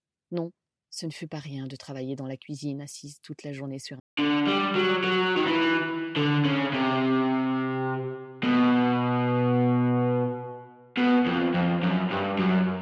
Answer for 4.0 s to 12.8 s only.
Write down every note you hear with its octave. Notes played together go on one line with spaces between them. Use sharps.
D3
G3
F#3
F#3
D#3
E3
D3
C#3
C3
B2
B2
F2
F2
F#2
G2
F#2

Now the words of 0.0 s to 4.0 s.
Non, ce ne fut pas rien de travailler dans la cuisine, assise toute la journée sur